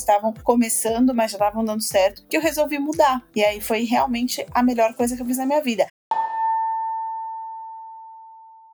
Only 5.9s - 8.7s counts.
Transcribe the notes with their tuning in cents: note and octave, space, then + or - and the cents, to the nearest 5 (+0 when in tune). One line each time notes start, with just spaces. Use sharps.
A5 +30